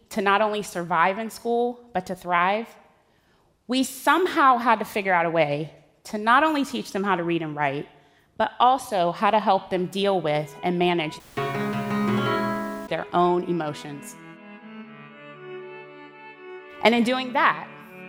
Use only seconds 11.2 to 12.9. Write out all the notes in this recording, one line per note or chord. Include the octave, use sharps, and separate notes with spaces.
C#3 F#4
G#3
C#3
G#3
B2 F#4
C#4
G#3 E4